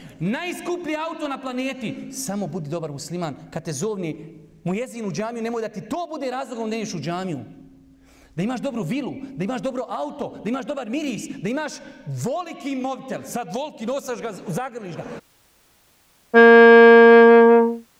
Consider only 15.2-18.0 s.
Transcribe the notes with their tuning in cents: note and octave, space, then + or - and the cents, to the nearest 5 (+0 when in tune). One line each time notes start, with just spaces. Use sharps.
A#3 -10